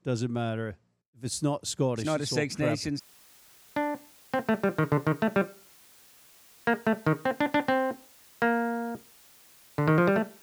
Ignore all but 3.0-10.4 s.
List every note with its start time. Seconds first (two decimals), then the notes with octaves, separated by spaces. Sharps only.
3.76 D4
4.34 C4
4.49 A3
4.63 G3
4.78 D#3
4.92 D3
5.07 D#3
5.22 A3
5.36 G3
6.67 A#3
6.87 A3
7.06 D#3
7.25 C4
7.40 D4
7.54 D4
7.68 C4
8.42 A#3
9.78 D3
9.88 D#3
9.98 F3
10.07 G3
10.16 A3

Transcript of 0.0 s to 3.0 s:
Doesn't matter if it's not Scottish. It's not a Six Nations.